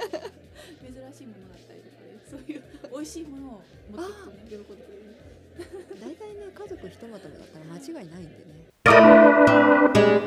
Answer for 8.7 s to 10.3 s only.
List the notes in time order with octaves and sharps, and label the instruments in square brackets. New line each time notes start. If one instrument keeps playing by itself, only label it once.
[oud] A3 E4 F4 [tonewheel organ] A#4 D5 D#5
[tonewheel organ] D4 B4
[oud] C4
G3 G#3